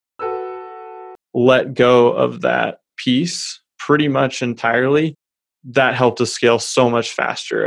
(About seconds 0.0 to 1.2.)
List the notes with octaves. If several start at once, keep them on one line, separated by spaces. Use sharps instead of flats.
F#4 A4 B4 E6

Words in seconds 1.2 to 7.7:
let go of that piece pretty much entirely, that helped us scale so much faster.